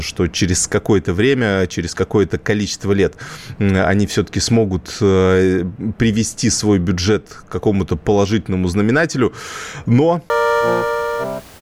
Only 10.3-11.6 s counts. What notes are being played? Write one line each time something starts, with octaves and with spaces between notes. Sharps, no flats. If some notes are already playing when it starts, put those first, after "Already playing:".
Already playing: A#4 D5
A#2 F3
C3 G3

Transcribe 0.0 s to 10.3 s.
что через какое-то время, через какое-то количество лет они все-таки смогут привести свой бюджет к какому-то положительному знаменателю, но